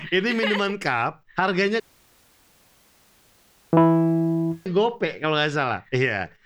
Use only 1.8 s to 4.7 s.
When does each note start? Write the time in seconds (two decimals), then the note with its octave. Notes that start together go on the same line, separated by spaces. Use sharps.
3.73 E3 E4